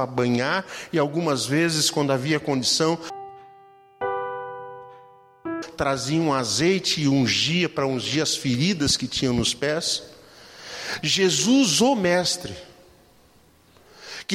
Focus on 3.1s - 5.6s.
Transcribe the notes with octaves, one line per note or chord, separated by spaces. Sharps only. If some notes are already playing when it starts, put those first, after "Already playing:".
Already playing: G4
G4 B4
E4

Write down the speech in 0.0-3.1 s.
a banhar, e algumas vezes, quando havia condição,